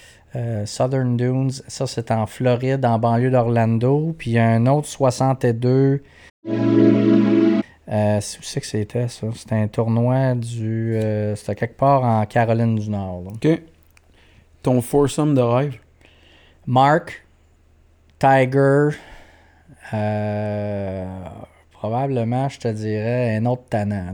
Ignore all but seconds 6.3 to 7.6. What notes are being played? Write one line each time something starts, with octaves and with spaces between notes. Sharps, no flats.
A#2 G#3 C#4 E4